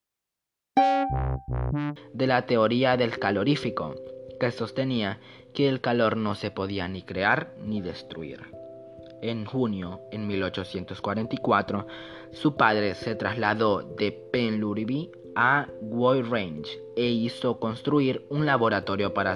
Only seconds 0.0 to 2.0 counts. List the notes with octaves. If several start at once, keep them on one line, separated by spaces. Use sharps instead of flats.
C#4 G5
C2
B1
D3